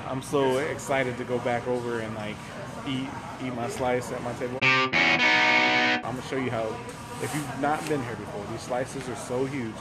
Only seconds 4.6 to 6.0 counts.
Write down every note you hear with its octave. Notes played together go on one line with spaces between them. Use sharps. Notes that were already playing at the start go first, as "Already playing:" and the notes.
C3
E2 C#4
B3 D#4